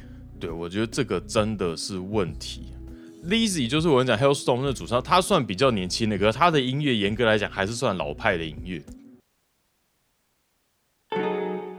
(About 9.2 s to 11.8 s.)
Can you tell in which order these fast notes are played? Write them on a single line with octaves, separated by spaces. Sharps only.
A4 F#3 D#4 G#4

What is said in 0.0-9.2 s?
对我觉得这个真的是问题。Lizzy 就是我跟你讲 Hellstorm 的主唱，他算比较年轻的，可是他的音乐严格来讲还是算老派的音乐。